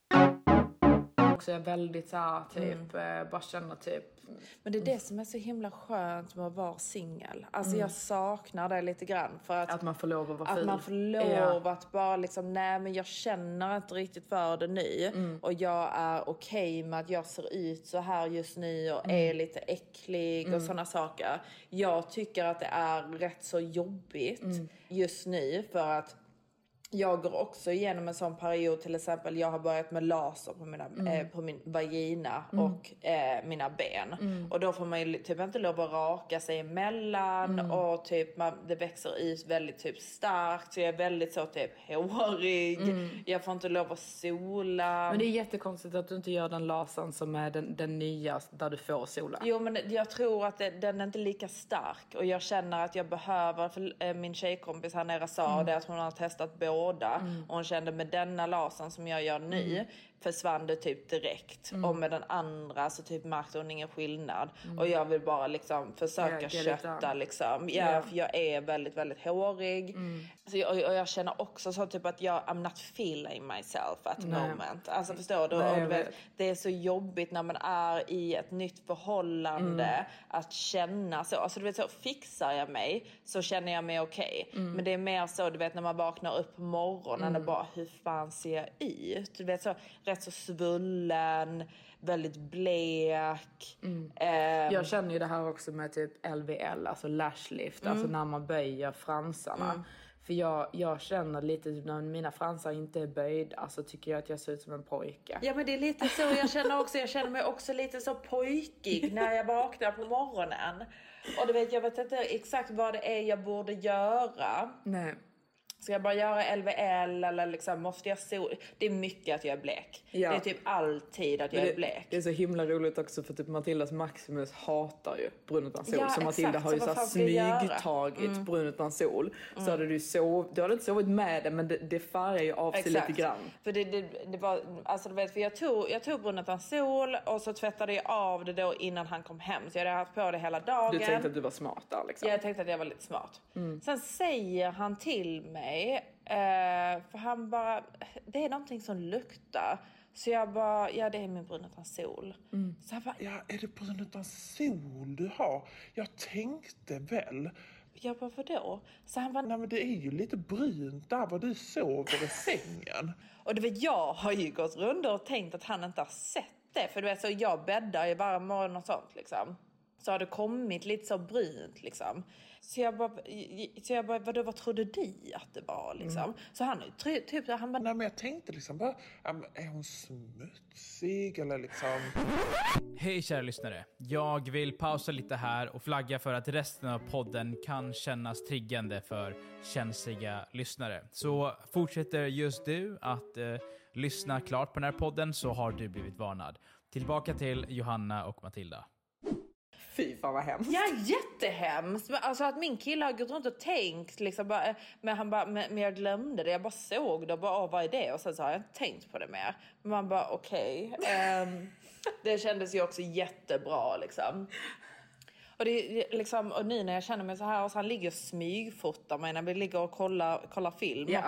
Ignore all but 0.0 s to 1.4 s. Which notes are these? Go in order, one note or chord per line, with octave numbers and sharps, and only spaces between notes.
C#3 F#3 C#4 F#4
E2 D3 G#3
D2 D3 G#3
B2 F#3 C#4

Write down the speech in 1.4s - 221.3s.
också. Jag är väldigt så här, typ, eh, bara känner typ... Men det är det som är så himla skönt med att vara singel. Alltså Mm. jag saknar det lite grann. För att, Att man får lov att vara att ful. man får lov Ja. att bara liksom, nej men jag känner inte riktigt för det nu. Mm. Och jag är okej med att jag ser ut så här just nu och Mm. är lite äcklig och Mm. sådana saker. Jag tycker att det är rätt så jobbigt Mm. just nu för att jag går också igenom en sån period, till exempel jag har börjat med laser på, mina, Mm. eh, på min vagina Mm. och eh, mina ben. Mm. Och då får man ju typ inte lov att raka sig emellan Mm. och typ man, det växer ut väldigt typ starkt så jag är väldigt så typ hårig. Mm. Jag får inte lov att sola. Men det är jättekonstigt att du inte gör den lasern som är den, den nya där du får sola. Jo men jag tror att det, den är inte lika stark och jag känner att jag behöver, för eh, min tjejkompis här nere sa Mm. det att hon har testat båda Mm. och hon kände med denna lasern som jag gör nu Mm. Försvann det typ direkt Mm. och med den andra så typ märkte hon ingen skillnad Mm. och jag vill bara liksom försöka it kötta liksom. Ja, Yeah. för jag är väldigt, väldigt hårig. Mm. Så jag, och jag känner också så typ att jag I'm not feeling myself at the moment. Alltså förstår du? Nej, vet, det är så jobbigt när man är i ett nytt förhållande Mm. att känna så. Alltså du vet så fixar jag mig så känner jag mig okej. Mm. Men det är mer så du vet när man vaknar upp på morgonen Mm. och bara hur fan ser jag ut? Du vet så rätt så svullen, väldigt blek. Mm. Ehm, Jag känner ju det här också med typ LVL, alltså lash lift, Mm. alltså när man böjer fransarna. Mm. För jag, jag känner lite typ när mina fransar inte är böjda så tycker jag att jag ser ut som en pojke. Ja men det är lite så jag känner också. Jag känner mig också lite så pojkig när jag vaknar på morgonen. Och du vet, jag vet inte exakt vad det är jag borde göra. Nej. Ska jag bara göra LVL eller liksom måste jag sol? Det är mycket att jag är blek. Ja. Det är typ alltid att jag Men är det, blek. det är så himla roligt också för typ Matildas Maximus hatar ju brun utan sol. Ja, så Matilda exakt. har ju Så smygtagit Mm. brun utan sol. Så Mm. hade du sov, du hade inte sovit med det men det, det färgar ju av sig lite grann. För det, det, det var, alltså du vet, för jag tog, jag tog brunnen utan sol och så tvättade jag av det då innan han kom hem. Så jag hade haft på det hela dagen. Du tänkte att du var smart där liksom. Ja, jag tänkte att jag var lite smart. Mm. Sen säger han till mig, eh, för han bara, det är någonting som luktar. Så jag bara, ja det är min brun utan sol. Mm. Så han bara, Ja, är det brun utan sol du har? Jag tänkte väl. Jag bara, vadå? Så han bara, Nej men det är ju lite brunt där var du sover i sängen. Och du vet, jag har ju gått runt och tänkt att han inte har sett det. För du vet, så jag bäddar ju varje morgon och sånt liksom. Så har det kommit lite så brunt liksom. Så jag bara, så jag bara vadå, vad trodde du att det var liksom? Mm. Så han typ, han bara, Nej men jag tänkte liksom bara, är hon smutsig eller liksom? Hej kära lyssnare. Jag vill pausa lite här och flagga för att resten av podden kan kännas triggande för känsliga lyssnare. Så fortsätter just du att eh, lyssna klart på den här podden så har du blivit varnad. Tillbaka till Johanna och Matilda. Fy fan vad hemskt. Ja, jättehemskt. Men Alltså att min kille har gått runt och tänkt liksom bara, men han bara, men, men jag glömde det. Jag bara såg det och bara, åh, vad är det? Och sen så har jag inte tänkt på det mer. Men man bara, okej. Ehm, det kändes ju också jättebra liksom. Och, det, liksom, och nu när jag känner mig så här, och så han ligger och smygfotar mig när vi ligger och kollar, kollar film Ja, också.